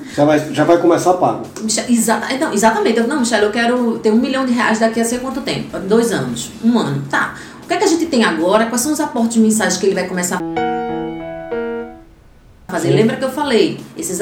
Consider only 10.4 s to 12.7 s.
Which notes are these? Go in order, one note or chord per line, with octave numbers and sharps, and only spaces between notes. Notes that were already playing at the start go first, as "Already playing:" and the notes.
Already playing: E3
A#3 F#5
E3
E4
A#3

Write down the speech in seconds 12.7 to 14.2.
fazer? Sim. Lembra que eu falei? Esses